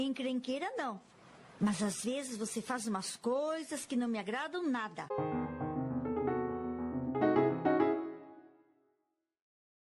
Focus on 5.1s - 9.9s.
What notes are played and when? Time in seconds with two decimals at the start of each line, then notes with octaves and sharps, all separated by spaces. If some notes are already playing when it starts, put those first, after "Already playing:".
Already playing: G#4 C5
5.18 D#3
5.32 E2
5.46 E2
5.61 D#3
5.76 C3
5.90 E2
6.05 E2 A4
6.16 C3 G#4
6.27 F#4 A4
6.34 E2
6.48 E2
6.64 E2
6.78 E2
6.92 C3
7.07 C3
7.15 G#4
7.21 A3 D#4 F#4
7.36 C3 E4 G#4
7.50 E3
7.65 C#4 D#4 F#4
7.79 C#4 E4 G#4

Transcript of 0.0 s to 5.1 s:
Encrenqueira não. Mas às vezes você faz umas coisas que não me agradam nada.